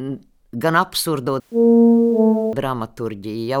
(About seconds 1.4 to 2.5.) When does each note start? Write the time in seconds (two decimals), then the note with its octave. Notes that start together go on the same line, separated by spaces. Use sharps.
1.54 A#3
2.12 A3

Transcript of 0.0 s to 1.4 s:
gan absurdo